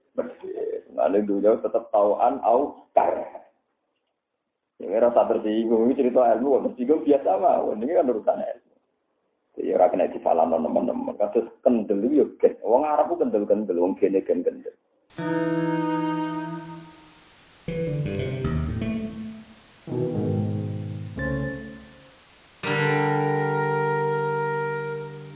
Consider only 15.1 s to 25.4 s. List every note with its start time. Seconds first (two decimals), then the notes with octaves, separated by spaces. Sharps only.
15.18 E3 D#4
17.68 E3
17.87 D3
18.05 G2
18.19 C3
18.44 D#2
18.69 A2
18.81 A3
19.87 B2 D#3 E3
20.15 G#2 B2 D#3
21.16 C2 C#3 A3 C#4 C5 A6
22.63 D3 G3 A#4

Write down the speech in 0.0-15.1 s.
Lalu dulu tetap tauan au kar. Ini rasa tersinggung, ini cerita ilmu, tersinggung biasa mah, ini kan urusan ilmu. Jadi orang kena disalam teman-teman, kasus kendel ya, wong Arab itu kendel-kendel, wong gene kendel.